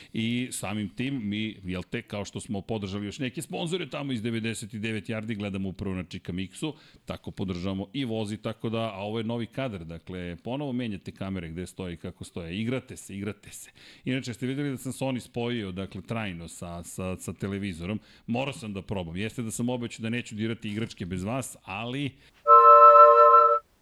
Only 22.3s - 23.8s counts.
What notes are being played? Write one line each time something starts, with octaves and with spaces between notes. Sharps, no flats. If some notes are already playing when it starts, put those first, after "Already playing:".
A#4 D5 C6 E6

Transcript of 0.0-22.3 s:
I samim tim mi, jel te, kao što smo podržali još neke sponzore tamo iz 99 yardi, gledamo upravo na Čika Mixu, tako podržavamo i vozi, tako da, a ovo je novi kadar, dakle, ponovo menjate kamere gde stoji, kako stoje, igrate se, igrate se. Inače, ste videli da sam Sony spojio, dakle, trajno sa, sa, sa televizorom, morao sam da probam. Jeste da sam obećao da neću dirati igračke bez vas, ali